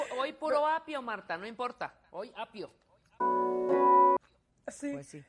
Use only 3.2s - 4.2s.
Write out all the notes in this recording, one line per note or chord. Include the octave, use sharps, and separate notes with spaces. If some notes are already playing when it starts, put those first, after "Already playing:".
Already playing: F#3 A3 B3 D4 F#4
C#4 F#4 B4